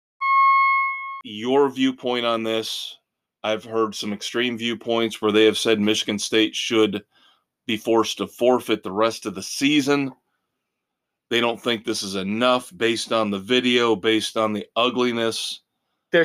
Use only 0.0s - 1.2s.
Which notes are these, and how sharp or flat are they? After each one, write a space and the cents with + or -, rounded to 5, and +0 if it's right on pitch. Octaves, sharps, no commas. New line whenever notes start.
C#6 -35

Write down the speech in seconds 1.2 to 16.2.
your viewpoint on this. I've heard some extreme viewpoints where they have said Michigan State should be forced to forfeit the rest of the season. They don't think this is enough based on the video, based on the ugliness. There